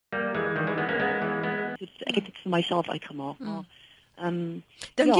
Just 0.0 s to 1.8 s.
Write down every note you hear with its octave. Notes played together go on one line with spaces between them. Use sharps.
G3 A#3
E3 G#3
D#3 G3
E3 G#3
G#3 B3
A#3 C#4
G#3 B3
E3 G#3
G#3 B3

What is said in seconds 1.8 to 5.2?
So ek het dit vir myself uitgemaak, maar ehm um, dink ja.